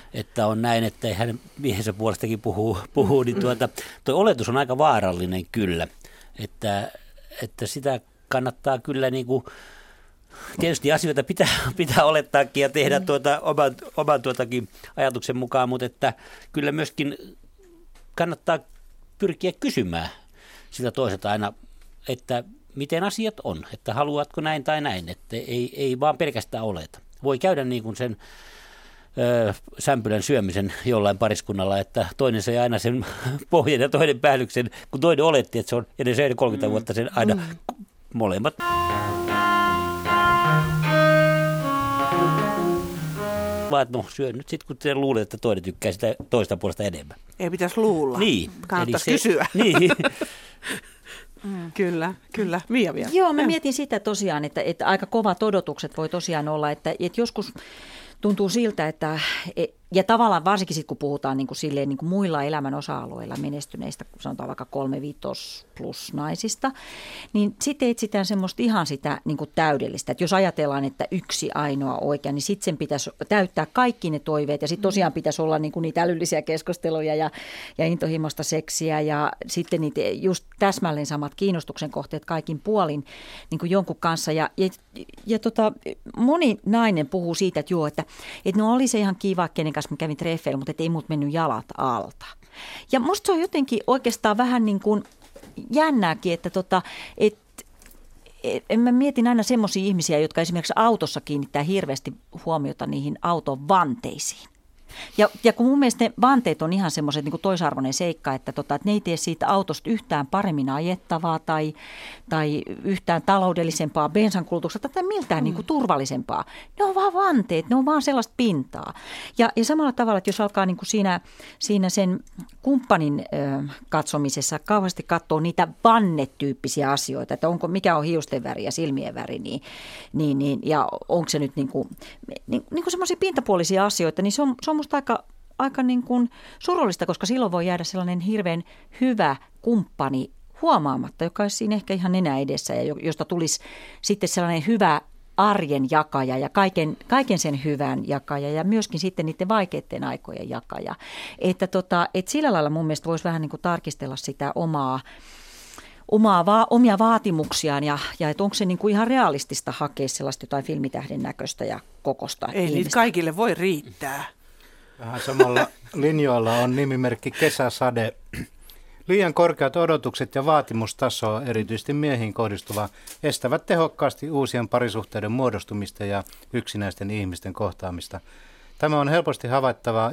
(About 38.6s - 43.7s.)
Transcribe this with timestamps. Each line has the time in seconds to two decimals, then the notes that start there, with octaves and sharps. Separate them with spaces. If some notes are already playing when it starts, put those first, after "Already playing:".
Already playing: F4
38.70 F2
38.89 G#2
39.08 F2
39.28 G#2 F4
39.67 F2
40.05 G#2 F4
40.25 C#3
40.44 D#3
40.63 D#3
40.83 D#4
41.60 C#3 C#4
41.80 A#2
41.99 C#3
42.12 F3
42.19 D#3
42.38 G#3
42.57 F3
42.77 F3
42.96 D#3
43.15 G#2 G#3
43.35 F2